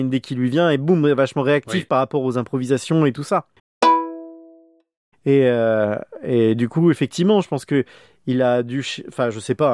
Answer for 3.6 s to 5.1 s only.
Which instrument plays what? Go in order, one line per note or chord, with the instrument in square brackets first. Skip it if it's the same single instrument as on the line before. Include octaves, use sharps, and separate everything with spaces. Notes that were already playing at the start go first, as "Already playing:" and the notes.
[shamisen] E4 B4